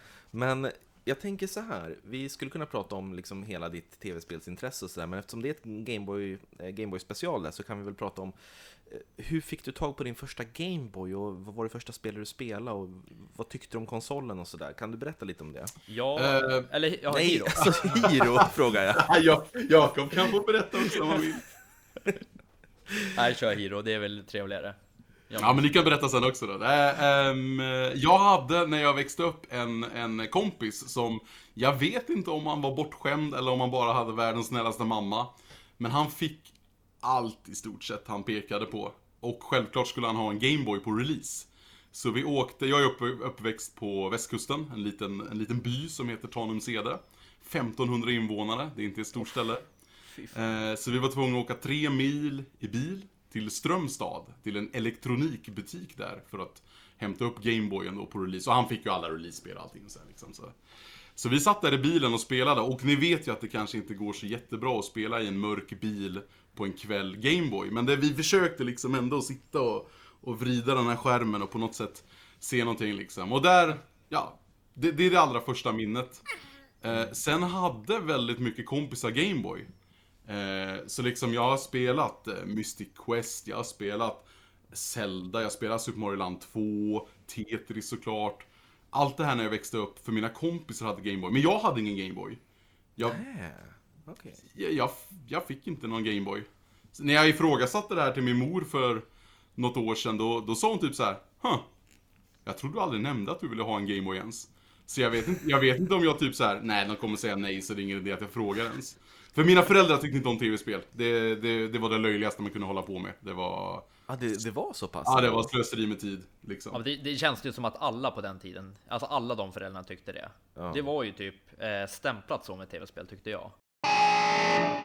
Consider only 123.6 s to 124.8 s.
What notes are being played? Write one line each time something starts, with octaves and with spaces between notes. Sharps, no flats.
D4 G#4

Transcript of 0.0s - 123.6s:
men jag tänker så här, vi skulle kunna prata om liksom hela ditt tv-spelsintresse och sådär, men eftersom det är ett Gameboy, eh, Gameboy special där så kan vi väl prata om eh, hur fick du tag på din första Gameboy och vad var det första spelet du spelade och vad tyckte du om konsolen och sådär? Kan du berätta lite om det? Ja, uh, eller ja, nej, Hiro. Alltså, Hiro frågar jag. ja, Jakob kan få berätta också om han vill. Nej, kör Hiro, det är väl trevligare. Ja, men ni kan berätta sen också då. Äh, ähm, jag hade, när jag växte upp, en, en kompis som, jag vet inte om han var bortskämd eller om han bara hade världens snällaste mamma. Men han fick allt i stort sett han pekade på. Och självklart skulle han ha en Gameboy på release. Så vi åkte, jag är upp, uppväxt på västkusten, en liten, en liten by som heter Tanumsede. 1500 invånare, det är inte ett stort ställe. Eh, så vi var tvungna att åka tre mil i bil till Strömstad, till en elektronikbutik där för att hämta upp Gameboyen då på release. Och han fick ju alla release-spel och allting sen liksom. Så. så vi satt där i bilen och spelade och ni vet ju att det kanske inte går så jättebra att spela i en mörk bil på en kväll Gameboy. Men det, vi försökte liksom ändå sitta och, och vrida den här skärmen och på något sätt se någonting liksom. Och där, ja, det, det är det allra första minnet. Eh, sen hade väldigt mycket kompisar Gameboy. Eh, så liksom jag har spelat eh, Mystic Quest, jag har spelat Zelda, jag har spelat Super Mario Land 2, Tetris såklart. Allt det här när jag växte upp, för mina kompisar hade Gameboy. Men jag hade ingen Gameboy. Jag, äh, okay. jag, jag, jag, fick inte någon Gameboy. När jag ifrågasatte det här till min mor för något år sedan, då, då sa hon typ så här, huh, Jag trodde du aldrig nämnde att du ville ha en Gameboy ens. Så jag vet inte, jag vet inte om jag typ så här, nej de kommer säga nej så det är ingen idé att jag frågar ens. För mina föräldrar tyckte inte om tv-spel. Det, det, det var det löjligaste man kunde hålla på med. Det var... Ja, det, det var så pass? Ja, det var slöseri med tid. Liksom. Ja, det, det känns ju som att alla på den tiden, alltså alla de föräldrarna tyckte det. Ja. Det var ju typ eh, stämplat så med tv-spel tyckte jag.